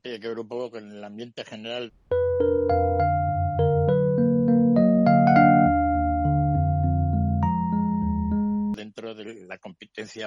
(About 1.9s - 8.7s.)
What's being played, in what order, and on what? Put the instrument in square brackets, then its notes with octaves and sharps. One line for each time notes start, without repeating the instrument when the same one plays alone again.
[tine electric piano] F2 B4
D4 A#4
F2 F5
D3 F5
F#2
D3 A#4
F#3 B4
A#3
A#3
F#3 D#5
D3 F5
F#5
D4 F5
D#2
D#2
D3
F2
F2
G#3
F3 A#5
G#3
D#2
G#3